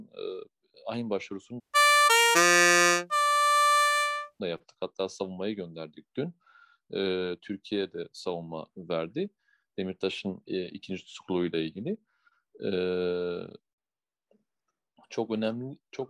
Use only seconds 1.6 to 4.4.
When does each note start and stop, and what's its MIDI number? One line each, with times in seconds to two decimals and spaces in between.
1.75 2.08 74
2.10 2.33 70
2.35 2.97 53
3.12 4.22 74